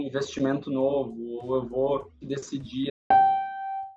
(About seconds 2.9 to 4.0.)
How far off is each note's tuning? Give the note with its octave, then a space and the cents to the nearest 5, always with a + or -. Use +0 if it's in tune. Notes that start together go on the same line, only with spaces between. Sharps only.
G5 -15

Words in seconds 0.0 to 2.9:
investimento novo, ou eu vou decidir